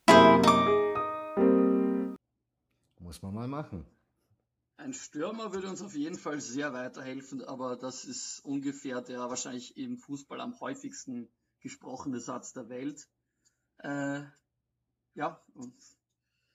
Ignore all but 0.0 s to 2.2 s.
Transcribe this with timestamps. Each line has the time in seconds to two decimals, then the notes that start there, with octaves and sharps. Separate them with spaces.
0.08 F#2 C3 A#3 E4 G#4 C5
0.43 D#4 D6
0.66 G#4
0.95 D#6
1.37 G3 A#3 C4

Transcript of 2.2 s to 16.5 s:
Muss man mal machen. Ein Stürmer würde uns auf jeden Fall sehr weiterhelfen, aber das ist ungefähr der wahrscheinlich im Fußball am häufigsten gesprochene Satz der Welt. Äh, ja,